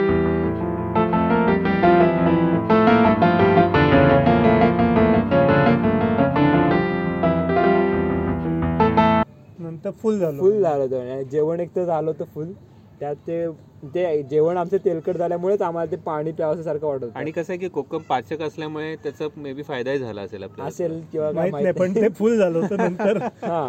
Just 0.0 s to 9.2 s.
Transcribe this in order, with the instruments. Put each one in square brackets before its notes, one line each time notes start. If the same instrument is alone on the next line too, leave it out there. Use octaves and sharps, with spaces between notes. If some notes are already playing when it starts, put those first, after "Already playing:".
Already playing: [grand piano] E3 G3 G4
E2
E2
A2
F3
A2
F3 A3 A4
F2 A3 A4
F2 A#3 A#4
F2 G3 G4
E3 G3 G4
F2 F3 F4
E3 F3 E4
F2
E3 E4
F2
A2
F3 A3 A4
A2 A#3 A#4
G2 A3 A4
F3 F4
G2 G3 G4
F3 F4
E2 D3 D4
E2 C#3 C#4
A2 C#3 C#4
F3 A#3
A2 A3
F3 A#3
E2 A#3
E2 A3
G2 A#3
C#3 F3 C#4
G2 D3 D4
F3 A#3
G2 A3
G2 A#3
F2 C#3 C#4
D3 E3 D4
F2 F3 F4
F3 G3 G4
F2
F2
F2 E3 E4
E3
G4
F2 F4
G3 G4
F3
E2
E2
E2
E3
E2
A2 A3 A4
E3 A3 A4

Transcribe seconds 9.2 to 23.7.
नंतर फुल झालो. फुल झालं होतं. आणि जेवण एक तर झालं होतं फुल. त्यात ते ते जेवण आमचं तेलकट झाल्यामुळेच आम्हाला ते पाणी प्यावं सारखं वाटत होतं. आणि कसं आहे की कोकम पाचक असल्यामुळे त्याचा मे बी फायदाही झाला असेल आपल्याला असेल किंवा काय माहीत नाही पण ते फुल झालं होतं नंतर हा.